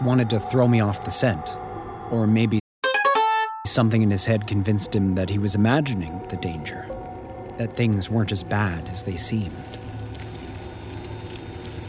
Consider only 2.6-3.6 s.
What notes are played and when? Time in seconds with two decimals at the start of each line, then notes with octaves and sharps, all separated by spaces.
2.84 C5
2.94 G#5
3.05 C#5
3.15 A4